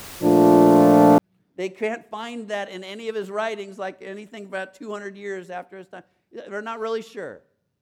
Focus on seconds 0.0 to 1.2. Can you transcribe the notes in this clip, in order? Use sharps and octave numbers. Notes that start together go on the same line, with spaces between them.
A#2 F3 A3 D4 F4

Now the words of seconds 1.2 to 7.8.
They can't find that in any of his writings, like anything about 200 years after his time. They're not really sure.